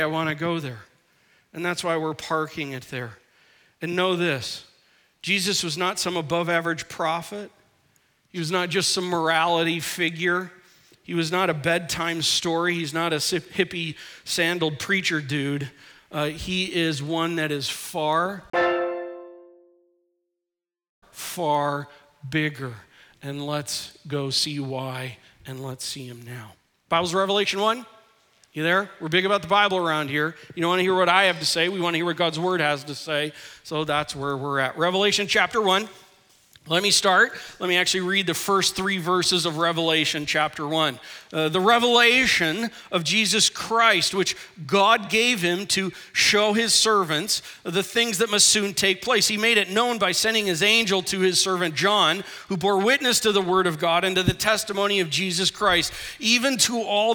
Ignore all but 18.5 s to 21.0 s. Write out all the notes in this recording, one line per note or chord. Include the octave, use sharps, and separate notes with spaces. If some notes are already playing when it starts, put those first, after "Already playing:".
F4 C5 E5 F5 A5